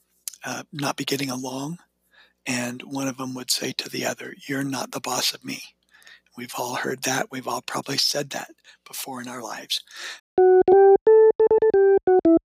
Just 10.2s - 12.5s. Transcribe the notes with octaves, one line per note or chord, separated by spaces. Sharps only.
F#4
F#4
G4
A4
A4
A4
A4
G4
F#4
E4